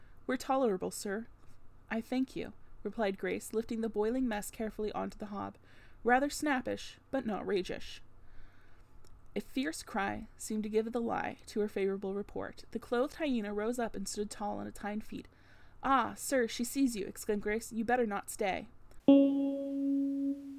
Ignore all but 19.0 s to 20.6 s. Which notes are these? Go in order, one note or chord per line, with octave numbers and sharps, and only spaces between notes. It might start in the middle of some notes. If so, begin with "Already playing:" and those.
C#4